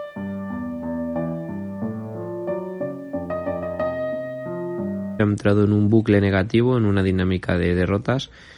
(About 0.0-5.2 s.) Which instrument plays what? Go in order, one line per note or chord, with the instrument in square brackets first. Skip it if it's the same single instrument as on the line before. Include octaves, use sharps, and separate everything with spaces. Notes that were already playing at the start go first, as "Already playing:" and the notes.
Already playing: [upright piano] D5
G2
E2
E2
E3 D5
G2
A2
F3
F#3 D5
C#3 D5
F2 D5
D#5
F2 D5
D#5
C3 D#5
C3
F3
G2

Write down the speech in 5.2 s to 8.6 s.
ha entrado en un bucle negativo, en una dinámica de derrotas